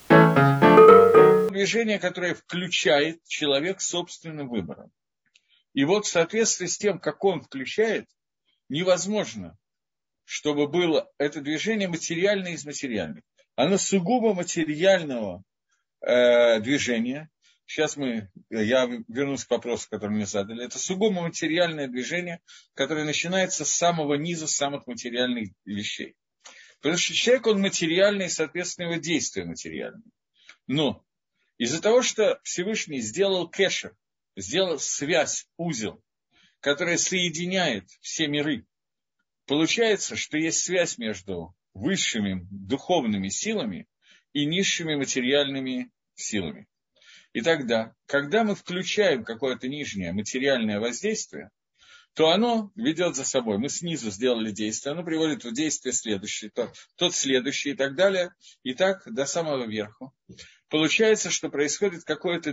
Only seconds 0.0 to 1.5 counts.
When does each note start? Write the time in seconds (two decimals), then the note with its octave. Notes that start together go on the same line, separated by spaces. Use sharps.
0.10 E3 A3 C#4
0.36 C#3
0.62 F3 A3 D4
0.77 A4
0.88 G2 A#4
1.14 D#3 F#3 A4